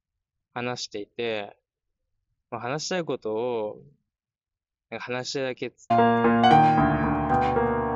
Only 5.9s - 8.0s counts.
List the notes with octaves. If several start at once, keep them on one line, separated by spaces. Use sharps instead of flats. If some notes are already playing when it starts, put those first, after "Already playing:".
Already playing: A#2 F5
A#3
A#2
F#5
D#3 G5
D2
D2
B2 G5
A#3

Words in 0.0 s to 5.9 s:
話していて、まあ、話したいことを、話したいだけ